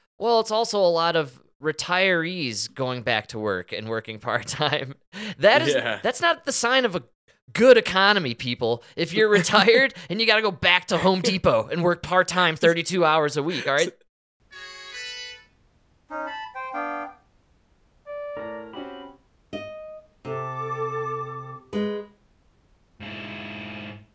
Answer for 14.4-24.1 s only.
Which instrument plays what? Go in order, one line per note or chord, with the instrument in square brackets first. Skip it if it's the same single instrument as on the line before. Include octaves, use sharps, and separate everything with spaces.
[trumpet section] F#4 G#4 C#5
A4 B4
[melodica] C#4 D#4
A5 B5
C5 G5
B3 D4 F5 G5
[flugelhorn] D5
[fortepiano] A2 [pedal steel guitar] A#4 A#5
[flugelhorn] C4 [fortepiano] C#4 F#4 G4 [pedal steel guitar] B5
[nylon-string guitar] D#5
[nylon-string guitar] C3 [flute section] A4 D6
[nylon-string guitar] G#3 B4
[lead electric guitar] G#2 E4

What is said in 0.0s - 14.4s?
well, it's also a lot of retirees going back to work and working part time. That is Yeah. that's not the sign of a good economy, people. If you're retired and you got to go back to Home Depot and work part time 32 hours a week, all right?